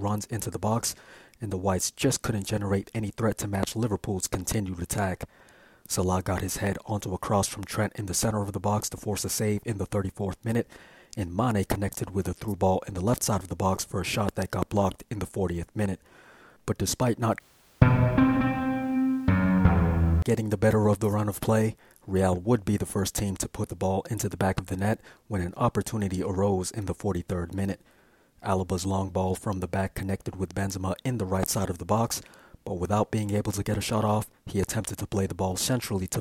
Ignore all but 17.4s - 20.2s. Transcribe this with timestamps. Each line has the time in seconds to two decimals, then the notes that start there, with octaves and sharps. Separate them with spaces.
17.81 B2
18.18 C4
18.41 C4
19.28 F#2
19.64 E2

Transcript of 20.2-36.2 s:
getting the better of the run of play, Real would be the first team to put the ball into the back of the net when an opportunity arose in the 43rd minute. Alaba's long ball from the back connected with Benzema in the right side of the box, but without being able to get a shot off, he attempted to play the ball centrally to